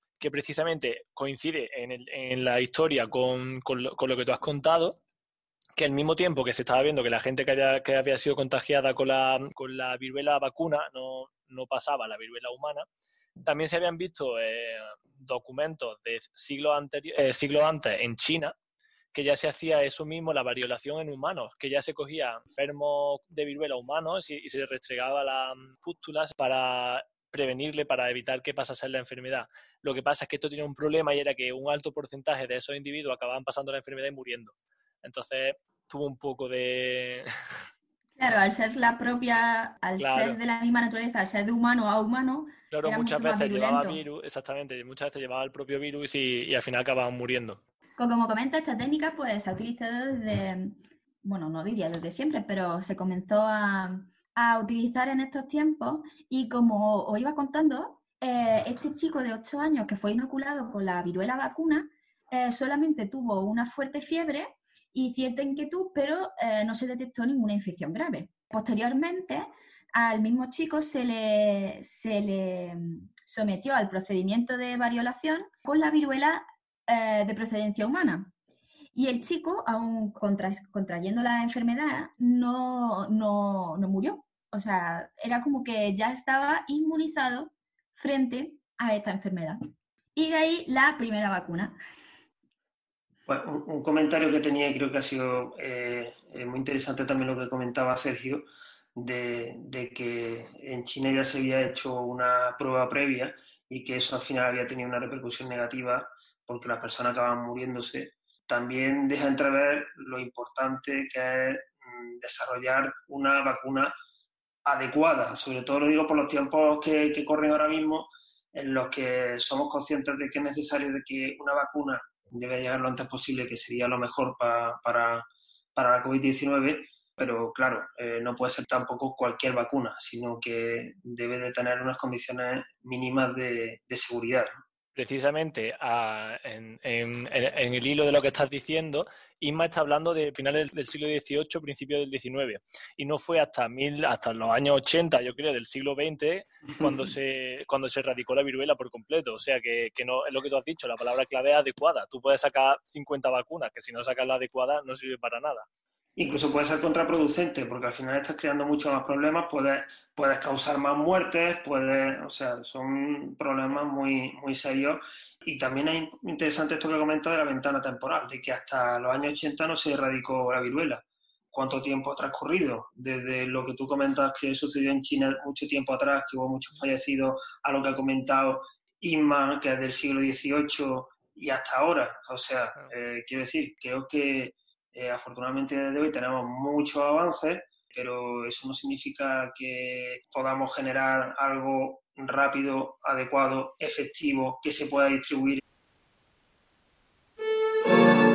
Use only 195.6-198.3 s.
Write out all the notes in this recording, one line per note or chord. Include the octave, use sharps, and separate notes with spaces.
A4
D3 F3 G3 A#3 C#5 A5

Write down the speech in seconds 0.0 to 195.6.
que precisamente coincide en, la historia con, lo, que tú has contado, que al mismo tiempo que se estaba viendo que la gente que, había sido contagiada con la, con la viruela vacuna no, no pasaba la viruela humana, también se habían visto eh, documentos de siglos eh, siglo antes en China que ya se hacía eso mismo, la variolación en humanos, que ya se cogía enfermos de viruela humanos y, y se restregaba las pústulas para prevenirle para evitar que pasase la enfermedad. Lo que pasa es que esto tiene un problema y era que un alto porcentaje de esos individuos acababan pasando la enfermedad y muriendo. Entonces tuvo un poco de... Claro, al ser la propia, al ser de la misma naturaleza, al ser de humano a humano. Claro, muchas veces llevaba virus, exactamente, muchas veces llevaba el propio virus y, al final acababan muriendo. Como comenta, esta técnica pues se ha utilizado desde, bueno, no diría desde siempre, pero se comenzó a, a utilizar en estos tiempos y como os iba contando, eh, este chico de 8 años que fue inoculado con la viruela vacuna eh, solamente tuvo una fuerte fiebre y cierta inquietud, pero eh, no se detectó ninguna infección grave. Posteriormente, al mismo chico se le, se le mm, sometió al procedimiento de variolación con la viruela de procedencia humana. Y el chico, aún contrayendo la enfermedad, no, no, no murió. O sea, era como que ya estaba inmunizado frente a esta enfermedad. Y de ahí la primera vacuna. Bueno, un, comentario que tenía y creo que ha sido eh, eh, muy interesante también lo que comentaba Sergio, de, que en China ya se había hecho una prueba previa y que eso al final había tenido una repercusión negativa porque las personas acababan muriéndose. También deja entrever lo importante que es mm, desarrollar una vacuna adecuada. Sobre todo lo digo por los tiempos que, corren ahora mismo, en los que somos conscientes de que es necesario de que una vacuna debe llegar lo antes posible, que sería lo mejor para, para la COVID-19, pero claro, eh, no puede ser tampoco cualquier vacuna, sino que debe de tener unas condiciones mínimas de, de seguridad precisamente en, el hilo de lo que estás diciendo, Isma está hablando de finales del siglo XVIII, principios del XIX. Y no fue hasta, mil, hasta los años 80, yo creo, del siglo XX, cuando se, cuando se erradicó la viruela por completo. O sea, que, que no es lo que tú has dicho, la palabra clave es adecuada. Tú puedes sacar 50 vacunas, que si no sacas la adecuada no sirve para nada. Incluso puede ser contraproducente, porque al final estás creando muchos más problemas, puedes, puedes causar más muertes, puedes, o sea, son problemas muy, muy serios. Y también es interesante esto que comenta de la ventana temporal, de que hasta los años 80 no se erradicó la viruela. ¿Cuánto tiempo ha transcurrido? Desde lo que tú comentas que sucedió en China mucho tiempo atrás, que hubo muchos fallecidos, a lo que ha comentado Inma, que es del siglo XVIII, y hasta ahora. O sea, eh, quiero decir, creo que eh, afortunadamente desde hoy tenemos muchos avances, pero eso no significa que podamos generar algo rápido, adecuado, efectivo, que se pueda distribuir